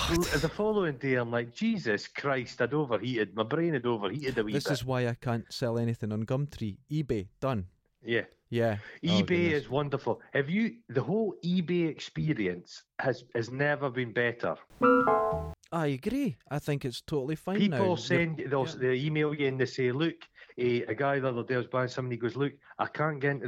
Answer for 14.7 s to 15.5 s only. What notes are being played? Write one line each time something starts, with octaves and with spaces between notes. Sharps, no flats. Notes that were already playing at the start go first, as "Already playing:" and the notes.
A#3 C4 B4 D6 E6 F6
A4 E5 F#5 G#5 C6
D#2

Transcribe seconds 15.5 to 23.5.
I agree. I think it's totally fine now. People You're- send they'll, yeah. they email you and they say, "Look, eh, a guy the other day was buying somebody goes, look, I can't get into